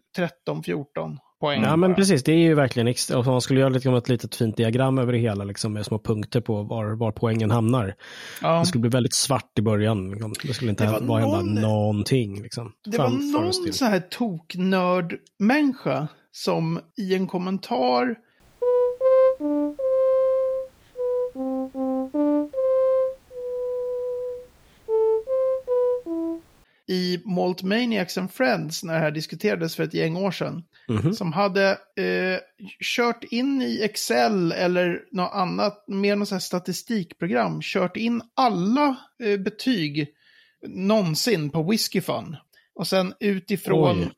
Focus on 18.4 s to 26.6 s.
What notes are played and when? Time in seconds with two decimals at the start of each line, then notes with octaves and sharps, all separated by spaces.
18.62 B4
19.02 C5
19.41 D4
19.80 C5
20.98 B4
21.36 C4
21.75 C4
22.15 D4
22.55 C5
23.33 B4
24.89 A4
25.28 C5
25.68 B4
26.07 E4